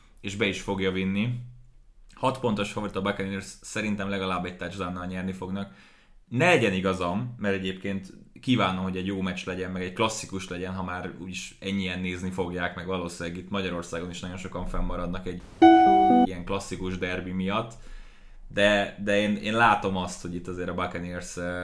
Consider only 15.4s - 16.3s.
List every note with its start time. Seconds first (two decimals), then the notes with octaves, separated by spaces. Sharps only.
15.62 E4 F#5
15.86 G3
16.10 B3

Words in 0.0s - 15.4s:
és be is fogja vinni. 6 pontos favorit a Buccaneers szerintem legalább egy touchdown nyerni fognak. Ne legyen igazam, mert egyébként kívánom, hogy egy jó meccs legyen, meg egy klasszikus legyen, ha már úgyis ennyien nézni fogják, meg valószínűleg itt Magyarországon is nagyon sokan fennmaradnak egy